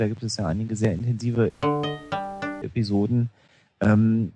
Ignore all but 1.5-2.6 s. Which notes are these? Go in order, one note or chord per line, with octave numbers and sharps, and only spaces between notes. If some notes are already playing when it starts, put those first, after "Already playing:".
D3
D#5
G3
D4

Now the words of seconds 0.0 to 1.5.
da gibt es ja einige sehr intensive